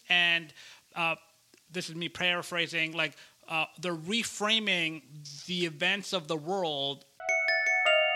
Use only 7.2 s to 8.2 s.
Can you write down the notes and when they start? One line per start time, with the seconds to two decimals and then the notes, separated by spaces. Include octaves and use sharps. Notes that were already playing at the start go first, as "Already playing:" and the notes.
Already playing: E5 F#5
7.29 C#7
7.48 A6
7.66 C#7
7.85 D#5 F5 F7